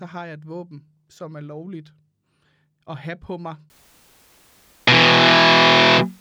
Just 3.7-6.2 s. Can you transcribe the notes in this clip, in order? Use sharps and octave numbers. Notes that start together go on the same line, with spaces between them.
B2 E3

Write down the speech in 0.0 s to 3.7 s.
har jeg et våben, som er lovligt at have på mig,